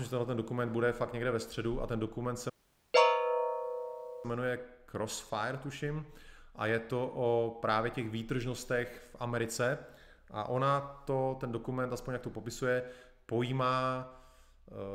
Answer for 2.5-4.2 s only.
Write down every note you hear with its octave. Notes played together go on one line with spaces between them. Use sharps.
B4 C5 D#5 E5 A#5 C#6